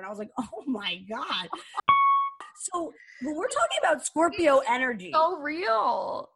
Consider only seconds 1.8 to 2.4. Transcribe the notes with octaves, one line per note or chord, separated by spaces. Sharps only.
C#6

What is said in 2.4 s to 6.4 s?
So when we're talking about scorpio energy. so real.